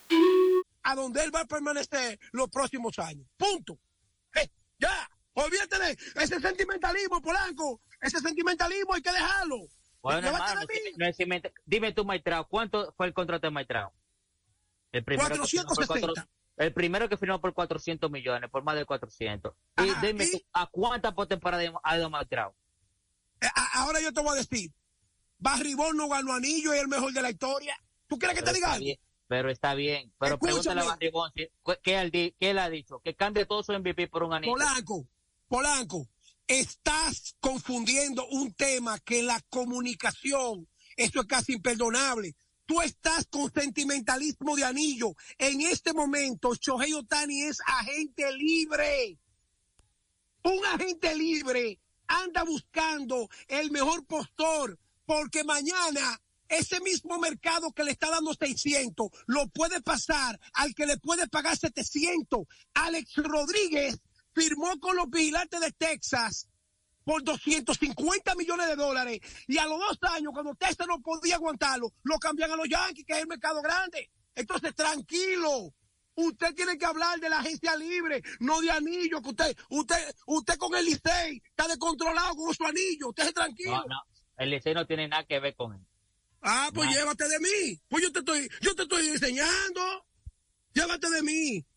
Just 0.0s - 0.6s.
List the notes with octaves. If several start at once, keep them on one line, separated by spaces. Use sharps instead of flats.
E4
F#4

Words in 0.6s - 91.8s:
a donde él va a permanecer los próximos años. Punto. Eh, ya, olvídate de ese sentimentalismo, Polanco. Ese sentimentalismo hay que dejarlo. Bueno, hermano, no es dime tú, Maitrao, ¿cuánto fue el contrato de Maitrao? El primero 460. el primero que firmó por 400 millones, por más de 400. y dime tú, ¿a cuánta temporada ha ido Maitrao? Eh, ahora yo te voy a decir, Barribón no ganó anillo y el mejor de la historia. ¿Tú quieres que te diga algo? Pero está bien. Pero pregúntale a Barribón ¿qué, él, él ha dicho, que cambie todo su MVP por un anillo. Polanco, Polanco, estás confundiendo un tema que la comunicación, eso es casi imperdonable. Tú estás con sentimentalismo de anillo. En este momento, Shohei Otani es agente libre. Un agente libre anda buscando el mejor postor porque mañana ese mismo mercado que le está dando 600 lo puede pasar al que le puede pagar 700. Alex Rodríguez firmó con los vigilantes de Texas por 250 millones de dólares y a los dos años cuando Texas no podía aguantarlo lo cambian a los Yankees que es el mercado grande. Entonces tranquilo. Usted tiene que hablar de la agencia libre, no de anillo, que usted, usted, usted con el Licey está descontrolado con su anillo, usted es tranquilo. No, no, el Licey no tiene nada que ver con él. Ah, pues llévate de mí. Pues yo te estoy, yo te estoy enseñando. Llévate de mí.